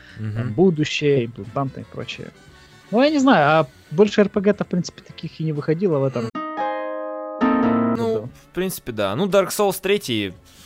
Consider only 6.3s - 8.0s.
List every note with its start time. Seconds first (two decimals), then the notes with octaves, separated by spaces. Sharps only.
6.35 D#4
6.57 C5 D#5 G#5
7.41 A#3 C4 D#4 A4
7.63 A#2 D#4 E4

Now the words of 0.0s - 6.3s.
угу. там, будущее, имплантанты и прочее. Ну, я не знаю, а больше RPG-то, в принципе, таких и не выходило в этом